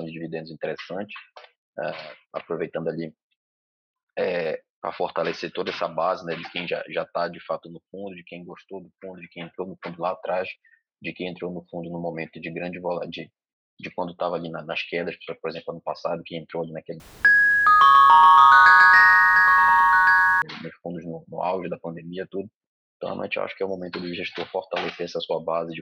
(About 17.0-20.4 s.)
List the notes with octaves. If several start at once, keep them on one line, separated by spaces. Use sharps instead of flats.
G#6
D#6
C#6
C#6
A#5
C#6
D#6
F#6
G#6
G#6
A#6
G#6
C#6
A#5
A#5
C#6
F#6
G#6